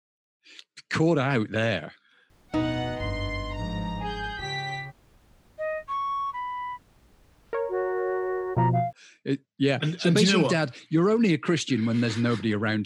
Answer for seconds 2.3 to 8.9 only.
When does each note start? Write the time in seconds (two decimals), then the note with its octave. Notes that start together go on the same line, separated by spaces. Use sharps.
2.54 D1 F2 B2 B3 D#4 F#5
3.00 G1 F#2 D4 C6
3.54 G#2 F3 A#5
4.01 G#4 G6
4.38 C#3 F4 G4 B6
5.58 D#5
5.88 C#6
6.33 B5
7.53 A#4 C#5
7.69 F#4
8.57 B2 F3 A#5
8.73 F5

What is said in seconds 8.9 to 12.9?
It, yeah. And, so and basically, you know Dad, you're only a Christian when there's nobody around